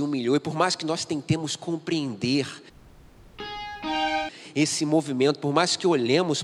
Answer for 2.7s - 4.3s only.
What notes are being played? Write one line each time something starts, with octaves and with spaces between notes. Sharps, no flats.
G#4
D#4 G5